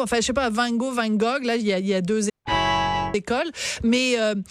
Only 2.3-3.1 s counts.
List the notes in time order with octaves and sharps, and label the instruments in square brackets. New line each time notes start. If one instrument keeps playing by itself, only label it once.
[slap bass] F#1 A2 [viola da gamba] E4 C#5 [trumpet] G#5 [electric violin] B5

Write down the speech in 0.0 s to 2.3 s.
Enfin, je sais pas, Van Gogh, Van Gogh, là, il y a, y a deux